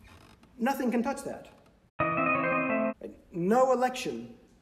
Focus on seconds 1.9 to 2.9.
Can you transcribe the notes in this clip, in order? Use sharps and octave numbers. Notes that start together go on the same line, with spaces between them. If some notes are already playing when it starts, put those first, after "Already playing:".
E3 D#5
C4 E5
D#5
E3 C#5
C5
C4 D#5
A3 E5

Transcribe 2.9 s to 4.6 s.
No election